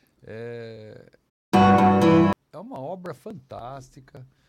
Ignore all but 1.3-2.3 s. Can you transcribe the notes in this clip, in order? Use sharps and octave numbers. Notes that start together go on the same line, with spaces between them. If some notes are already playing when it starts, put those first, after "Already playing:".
G2 F#4
G2
E3 E4